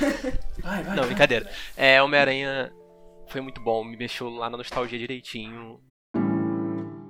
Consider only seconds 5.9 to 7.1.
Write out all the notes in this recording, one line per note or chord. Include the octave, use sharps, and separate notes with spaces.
A2 D3 E3 G3 A3 C#4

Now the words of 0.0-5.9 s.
Vai, vai. Não, brincadeira. É, Homem-Aranha foi muito bom, me mexeu lá na nostalgia direitinho.